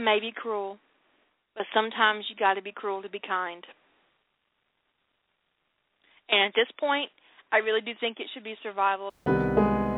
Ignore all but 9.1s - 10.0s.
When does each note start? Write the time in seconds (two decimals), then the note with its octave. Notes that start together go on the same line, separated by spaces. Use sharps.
9.26 C2 C3 D#3 B3 B4
9.57 G#3 G#4